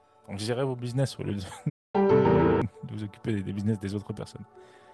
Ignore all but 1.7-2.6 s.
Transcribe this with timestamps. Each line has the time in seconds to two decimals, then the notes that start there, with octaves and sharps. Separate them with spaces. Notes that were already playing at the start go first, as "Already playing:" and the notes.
1.94 G3 G4
2.09 C3 A4
2.25 E2 A#4
2.39 E3 A#4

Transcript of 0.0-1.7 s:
Donc gérez vos business au lieu de,